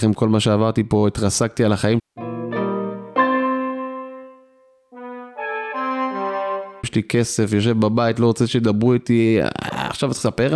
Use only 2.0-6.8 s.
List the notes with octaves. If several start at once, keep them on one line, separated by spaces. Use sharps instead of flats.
A#2 E3 F4
G3 D#4 A#4 D5 D#5
C4 C6 A6
B3
A4 D5 G#5
C4 C6
G3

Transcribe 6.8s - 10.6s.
שלי, כסף, יושב בבית, לא רוצה שידברו איתי, עכשיו לספר